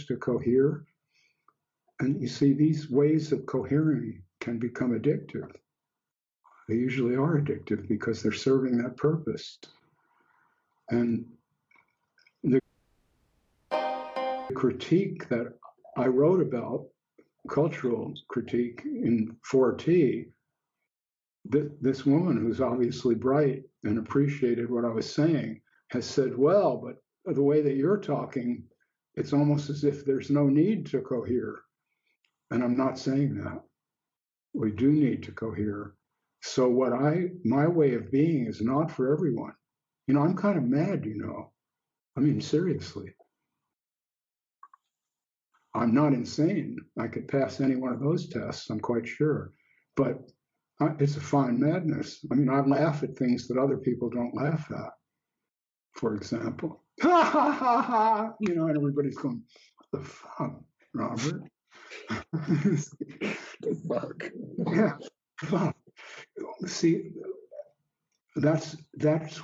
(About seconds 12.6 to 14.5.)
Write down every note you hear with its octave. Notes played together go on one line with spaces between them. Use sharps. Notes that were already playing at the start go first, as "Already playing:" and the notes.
C4 D#4 D5 D#5
C4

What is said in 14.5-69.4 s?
critique that I wrote about, cultural critique in 4T, th- this woman who's obviously bright and appreciated what I was saying has said, well, but the way that you're talking, it's almost as if there's no need to cohere. And I'm not saying that. We do need to cohere. So what I my way of being is not for everyone. You know, I'm kind of mad, you know. I mean, seriously. I'm not insane. I could pass any one of those tests, I'm quite sure. But it's a fine madness. I mean, I laugh at things that other people don't laugh at. For example, ha ha ha ha, you know, and everybody's going, what the fuck, Robert? the fuck. Yeah. Fuck. See, that's that's